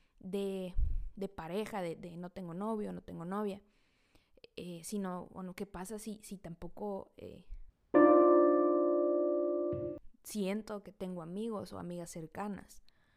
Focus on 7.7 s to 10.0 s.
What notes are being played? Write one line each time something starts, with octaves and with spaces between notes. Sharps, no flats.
D4 D#4 F4 C5 D5